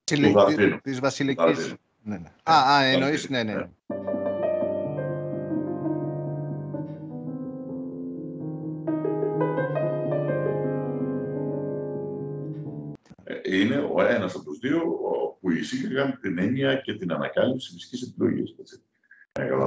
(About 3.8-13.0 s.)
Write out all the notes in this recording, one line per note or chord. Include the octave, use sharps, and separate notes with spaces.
G2 D5
D5
G2
D5
F3
D#5
G2 D5
D3
C5
F3
G2
D#4
G2
F4
D3
D#4
D3
D3
G2
D#3 D4
D#3
B3
D#3
C4
F2
F2
F2
D#3
D#3
D#3
D#3 D#4
G#4
D#3
G#4
D#3
B4
D3 C5
D#5
F3
D3
D5
G2 C5
G#4
D3
C4
F3
B3
G2 C4
C4
D3
D4
G2
D4
F3
G2
D3
D#3
D2